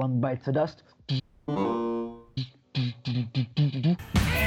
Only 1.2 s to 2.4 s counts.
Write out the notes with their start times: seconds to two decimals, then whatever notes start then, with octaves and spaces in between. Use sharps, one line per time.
1.48 D3
1.56 G2
1.64 A#2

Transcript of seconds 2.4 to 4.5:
Another